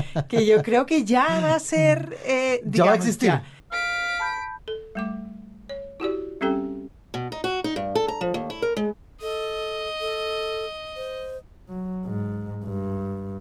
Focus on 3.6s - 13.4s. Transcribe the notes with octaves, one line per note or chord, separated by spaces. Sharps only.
F5 B6 D7
A5 B5 G6
A4
G3 A3 D6
C#5
E4 F#4 G4 D5
G3 C4 C#4 G4 A4 G5
B2
D#4
F#4
D#4
G2
A4
A#5
F3
D#2
E4
A#4
G#3
A4 D#5
A4
C5
F#3
G#2
G2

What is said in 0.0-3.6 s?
que yo creo que ya va a ser... Eh, ya va a existir.